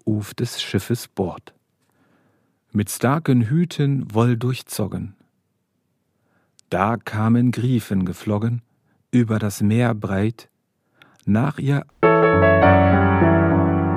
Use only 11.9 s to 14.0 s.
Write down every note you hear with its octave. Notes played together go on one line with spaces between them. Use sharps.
E3 A4 C#5
A4 C#5
F#2
C#5 E5
F#2 D5 F#5
G3
E3
F#2